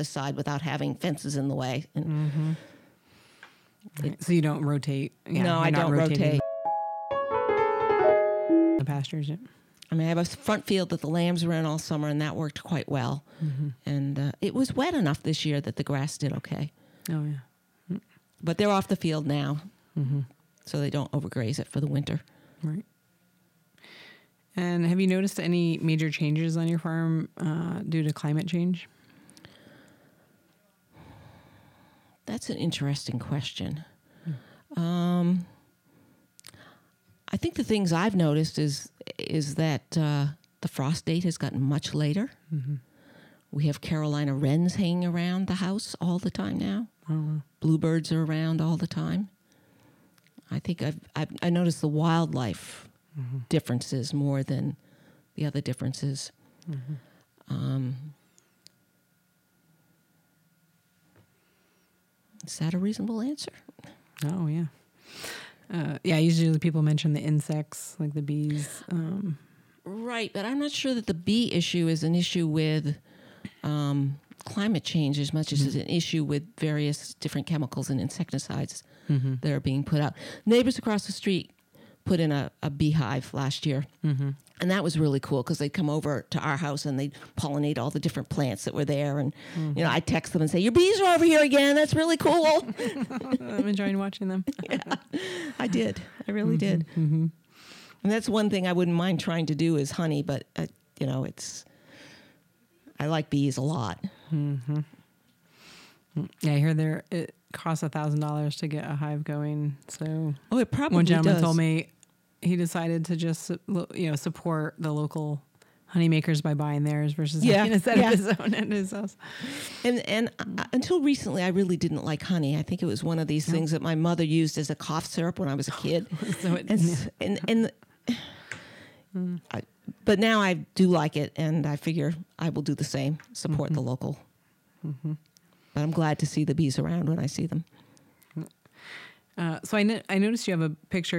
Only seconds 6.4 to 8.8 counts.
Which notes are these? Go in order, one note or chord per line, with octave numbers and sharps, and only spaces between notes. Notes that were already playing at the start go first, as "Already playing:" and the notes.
Already playing: C#5 E5
G#5
C#5 C#6
A4
B4
G#4
A4 C#5
A4
G#4
F#4
G#4 D#5
E4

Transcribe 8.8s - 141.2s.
the pastures. Yet. I mean, I have a front field that the lambs were in all summer, and that worked quite well. And uh, it was wet enough this year that the grass did okay. Oh yeah. But they're off the field now, so they don't overgraze it for the winter. Right. And have you noticed any major changes on your farm uh, due to climate change? That's an interesting question. Um, I think the things I've noticed is is that uh, the frost date has gotten much later. We have Carolina wrens hanging around the house all the time now. Bluebirds are around all the time. I think I've, I've I noticed the wildlife differences more than the other differences. Um, is that a reasonable answer? Oh yeah. Uh, yeah, usually people mention the insects, like the bees. Um, Right, but I'm not sure that the bee issue is an issue with um, climate change as much as it's an issue with various different chemicals and insecticides that are being put out. Neighbors across the street put in a, a beehive last year. Mm-hmm. And that was really cool because they'd come over to our house and they'd pollinate all the different plants that were there. And, you know, mm-hmm. I'd text them and say, Your bees are over here again. That's really cool. I'm enjoying watching them. yeah, I did. I really mm-hmm, did. And that's one thing I wouldn't mind trying to do is honey, but uh, you know, it's I like bees a lot. Yeah, I hear there it costs a thousand dollars to get a hive going. So Oh, it probably one gentleman does. told me he decided to just you know support the local honey makers by buying theirs versus Yeah, a set yeah. of his own at his house. And and uh, until recently, I really didn't like honey. I think it was one of these things that my mother used as a cough syrup when I was a kid. So it- and, s- and and I, but now I do like it, and I figure I will do the same. Support the local. But I'm glad to see the bees around when I see them. Uh, so I, no- I noticed you have a picture.